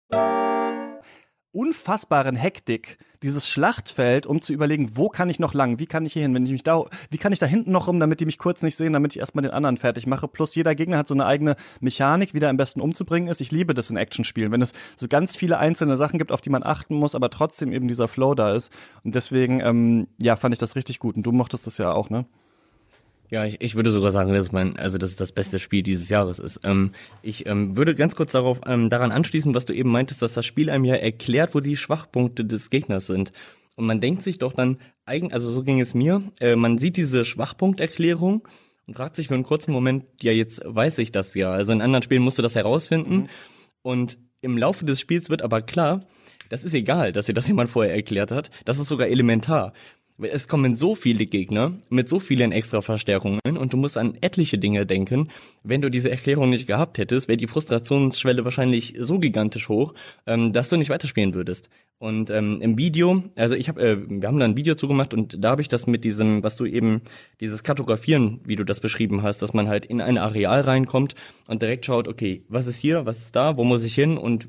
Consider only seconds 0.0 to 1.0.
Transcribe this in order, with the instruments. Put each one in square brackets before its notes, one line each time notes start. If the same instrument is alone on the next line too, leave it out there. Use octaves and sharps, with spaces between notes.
[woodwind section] A#3 D4 C#5 [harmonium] G4 A#4 [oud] E5